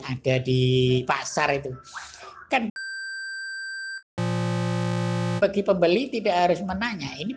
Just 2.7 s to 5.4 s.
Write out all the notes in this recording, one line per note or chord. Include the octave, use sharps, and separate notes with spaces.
G6
A#2 F3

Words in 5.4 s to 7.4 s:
bagi pembeli tidak harus menanya, ini